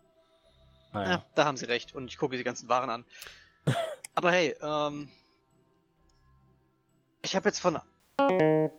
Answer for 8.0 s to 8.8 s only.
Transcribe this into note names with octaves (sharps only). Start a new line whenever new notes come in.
C#4
F#3
D#3